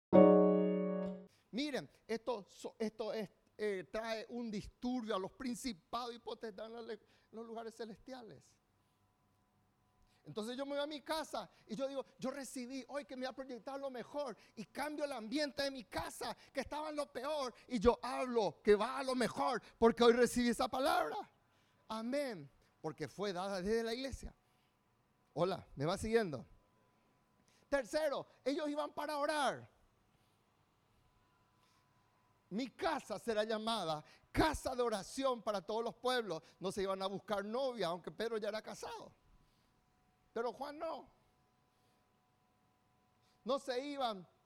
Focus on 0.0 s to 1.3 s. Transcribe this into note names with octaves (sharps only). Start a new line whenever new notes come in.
F#3 D#4 F#4 G#4 C#5 D5